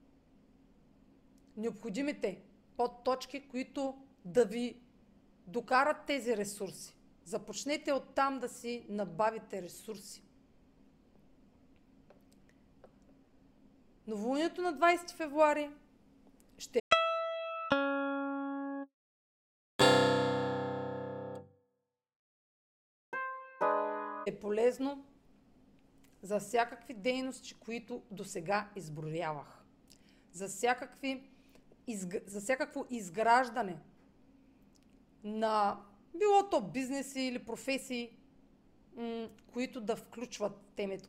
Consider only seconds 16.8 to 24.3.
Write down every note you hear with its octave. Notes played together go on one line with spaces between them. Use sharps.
E5
C#4
G2 C3 F4
C5
G#3 D4 B4